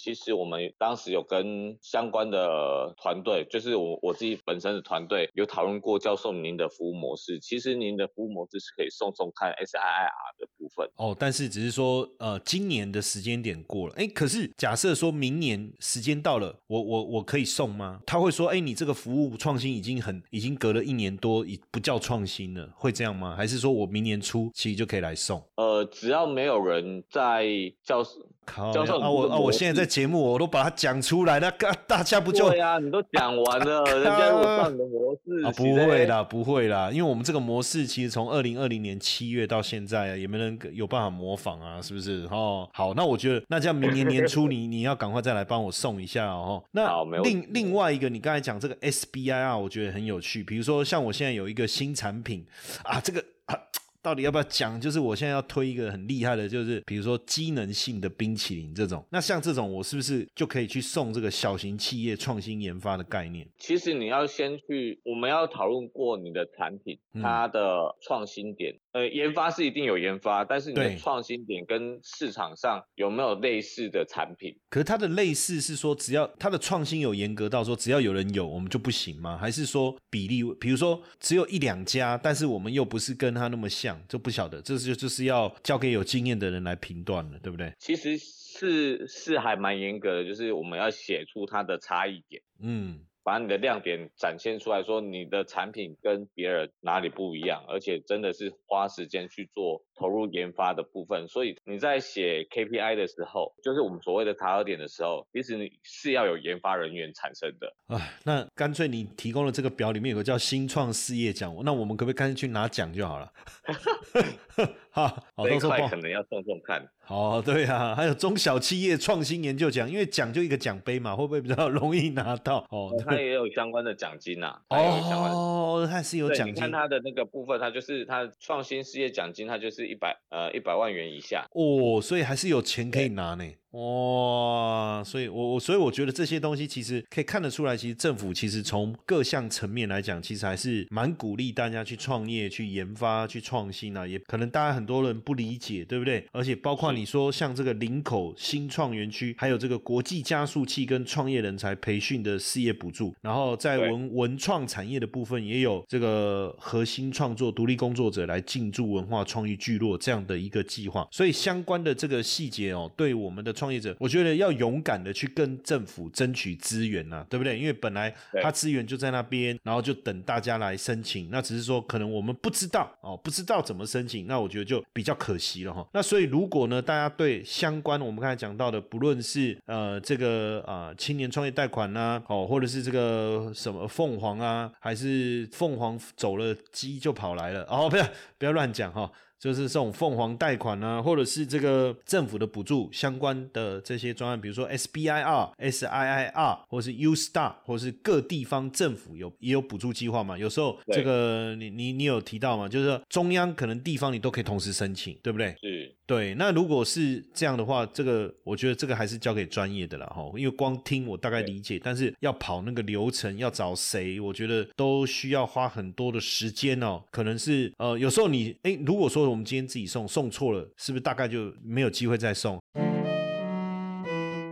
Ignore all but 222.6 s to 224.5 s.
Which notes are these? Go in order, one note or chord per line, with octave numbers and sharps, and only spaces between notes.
D3 F3 A3
D#5
F#3
E3 B4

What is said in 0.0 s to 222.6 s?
其实我们当时有跟相关的团队，就是我我自己本身的团队有讨论过，教授您的服务模式。其实您的服务模式是可以送送看 SIR 的部分。哦，但是只是说，呃，今年的时间点过了，哎，可是假设说明年时间到了，我我我可以送吗？他会说，哎，你这个服务创新已经很已经隔了一年多，已不叫创新了，会这样吗？还是说我明年初其实就可以来送？呃，只要没有人在教室。教授啊！我啊！我现在在节目，我都把它讲出来，那大大家不就对啊、你都讲完了，人家如果上你的模式啊，不会啦，不会啦，因为我们这个模式其实从二零二零年七月到现在啊，也没人有办法模仿啊，是不是？哦，好，那我觉得那这样明年年初你你要赶快再来帮我送一下哦。那另另外一个，你刚才讲这个 SBIR，我觉得很有趣。比如说像我现在有一个新产品啊，这个啊。到底要不要讲？就是我现在要推一个很厉害的，就是比如说机能性的冰淇淋这种。那像这种，我是不是就可以去送这个小型企业创新研发的概念？其实你要先去，我们要讨论过你的产品嗯它的创新点。呃，研发是一定有研发，但是你的创新点跟市场上有没有类似的产品？可是它的类似是说，只要它的创新有严格到说，只要有人有，我们就不行吗？还是说比例，比如说只有一两家，但是我们又不是跟它那么像，就不晓得，这是就是要交给有经验的人来评断了，对不对？其实是是还蛮严格的，就是我们要写出它的差异点。嗯，把你的亮点展现出来，说你的产品跟别人哪里不一样，而且真的是花时间去做投入研发的部分。所以你在写 KPI 的时候，就是我们所谓的塔尔点的时候，其实你是要有研发人员产生的。哎，那干脆你提供的这个表里面有个叫新创事业奖，那我们可不可以干脆去拿奖就好了？哈，好，这一块可能要送送看。哦，对啊，还有中小企业创新研究奖，因为奖就一个奖杯嘛，会不会比较容易拿到？哦，它也有相关的奖金呐、它也有相关的。哦，它是有对，奖金你看它的那个部分，它就是它创新事业奖金，它就是一百呃一百万元以下。哦，所以还是有钱可以拿呢。哇，所以我我所以我觉得这些东西其实可以看得出来，其实政府其实从各项层面来讲，其实还是蛮鼓励大家去创业、去研发、去创新啊。也可能大家很多人不理解，对不对？而且包括你说像这个林口新创园区，还有这个国际加速器跟创业人才培训的事业补助，然后在文文创产业的部分也有这个核心创作独立工作者来进驻文化创意聚落这样的一个计划，所以相关的这个细节哦，对我们的创业者，我觉得要勇敢的去跟政府争取资源啊、对不对？因为本来他资源就在那边，然后就等大家来申请，那只是说可能我们不知道哦，不知道怎么申请，那我觉得就比较可惜了哈。那所以如果呢，大家对相关我们刚才讲到的，不论是呃这个啊、呃青年创业贷款呐、哦，或者是这个什么凤凰啊，还是凤凰走了鸡就跑来了，哦，不要不要乱讲哈。就是这种凤凰贷款啊，或者是这个政府的补助相关的这些专案，比如说 SBIR、SIIR，或是 U Star，或是各地方政府有也有补助计划嘛。有时候这个你你你有提到嘛，就是说中央可能地方你都可以同时申请，对不对？是对，那如果是这样的话，这个我觉得这个还是交给专业的了哈，因为光听我大概理解，但是要跑那个流程，要找谁，我觉得都需要花很多的时间哦。可能是呃，有时候你哎，如果说我们今天自己送送错了，是不是大概就没有机会再送？